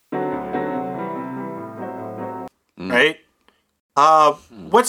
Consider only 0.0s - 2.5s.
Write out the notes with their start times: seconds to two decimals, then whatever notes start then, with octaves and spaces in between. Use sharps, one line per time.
0.12 D3 F#3 C4 F#4
0.32 D2
0.53 D3 F#3 C4 F#4
0.73 C3
0.94 E3 G3
1.15 C3
1.36 E3 G3
1.57 A2
1.77 F#3 C4 F#4 C5
1.98 A2
2.18 F#3 C4 F#4 C5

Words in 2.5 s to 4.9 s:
right uh, what's